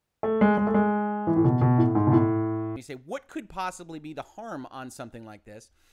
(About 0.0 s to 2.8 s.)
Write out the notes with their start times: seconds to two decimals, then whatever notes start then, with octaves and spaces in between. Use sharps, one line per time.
0.23 A3
0.41 G#3
0.57 G#3
0.67 A3
0.74 G#3
1.27 E3
1.36 A2
1.44 B2
1.61 B2
1.78 A2
1.95 G#2
2.07 B2
2.12 A2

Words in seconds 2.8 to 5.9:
you say, what could possibly be the harm on something like this?